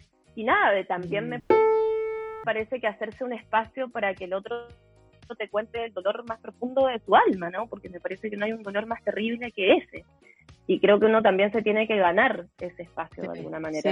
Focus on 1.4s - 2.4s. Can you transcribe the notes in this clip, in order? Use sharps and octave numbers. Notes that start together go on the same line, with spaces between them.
A4